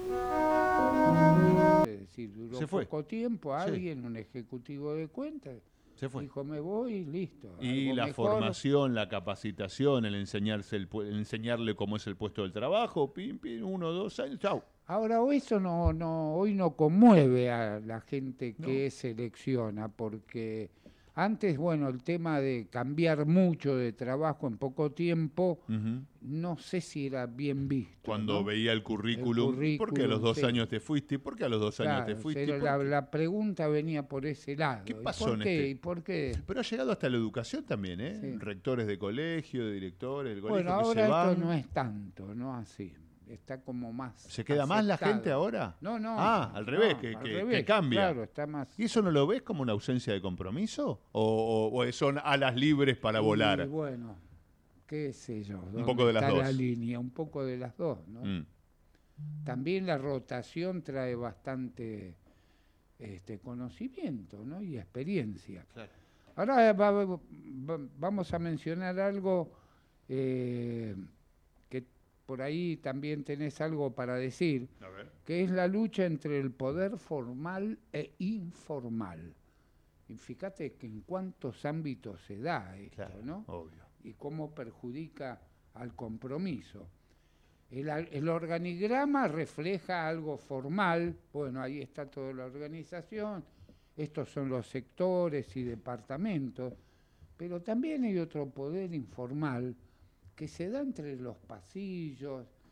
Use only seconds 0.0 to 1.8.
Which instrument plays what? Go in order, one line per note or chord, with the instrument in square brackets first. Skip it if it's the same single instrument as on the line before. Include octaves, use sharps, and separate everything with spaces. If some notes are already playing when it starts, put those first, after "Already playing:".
Already playing: [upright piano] F#4
[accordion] B3
D#4
F#4
D#4
[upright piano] C4
[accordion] D#4
[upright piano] E3
[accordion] D#4
[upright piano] F#3 [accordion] D#4
[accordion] D#4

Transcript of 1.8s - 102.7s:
Es decir, duró poco tiempo, Sí. alguien, un ejecutivo de cuentas, Se fue. dijo, me voy y listo. Y la mejor. formación, la capacitación, el enseñarse el, el enseñarle cómo es el puesto del trabajo, pim, pim, uno, dos años, chau. Ahora, hoy eso no, no, hoy no conmueve a la gente que selecciona, porque Antes, bueno, el tema de cambiar mucho de trabajo en poco tiempo, no sé si era bien visto. Cuando ¿no? veía el currículum, El ¿por qué a los dos sí. años te fuiste? ¿Por qué a los dos años te fuiste? pero ¿Por la, pregunta venía por ese lado. ¿Qué ¿Y pasó por en qué? este? ¿Y por qué? Pero ha llegado hasta la educación también, ¿eh? Sí. Rectores de colegio, directores del colegio Bueno, que ahora se esto no es tanto, no así. Está como más. ¿Se queda más la gente ahora? No, no. Ah, al revés, no, que, al que- revés, que cambia. Claro, está más. ¿Y eso no lo ves como una ausencia de compromiso? ¿O, o- o son alas libres para Y volar? bueno, qué sé yo. ¿dónde poco de las está dos. la línea, un poco de las dos, ¿no? Mm. También la rotación trae bastante este conocimiento, ¿no? Y experiencia. Ahora va- va- va- vamos a mencionar algo eh, por ahí también tenés algo para decir, A ver. que es la lucha entre el poder formal e informal. Y fíjate que en cuántos ámbitos se da esto, ¿no? Obvio. Y cómo perjudica al compromiso. El, el organigrama refleja algo formal, bueno, ahí está toda la organización, estos son los sectores y departamentos, pero también hay otro poder informal que se da entre los pasillos,